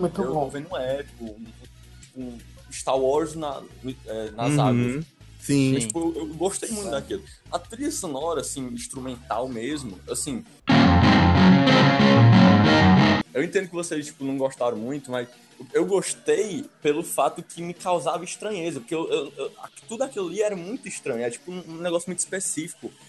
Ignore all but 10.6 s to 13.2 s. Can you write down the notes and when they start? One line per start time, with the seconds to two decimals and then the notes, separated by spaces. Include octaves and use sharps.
10.69 D#3 A#3 C#4
10.86 F2
11.02 C#3 G#3 C4 D#4
11.18 F2
11.35 C#3 F#3
11.51 C#3
11.67 F3 G#3 C4
11.83 C#3
11.99 G#3 C#4
12.16 A#2
12.32 F#3 A#3 C#4
12.48 G#2
12.64 D#3 A#3 D#4
12.80 F#2
12.97 C#3 G#3 D#4